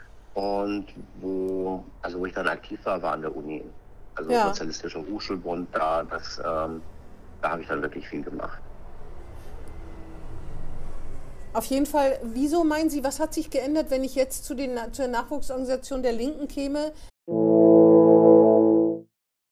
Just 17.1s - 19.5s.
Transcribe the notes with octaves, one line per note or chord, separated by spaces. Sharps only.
A2 E3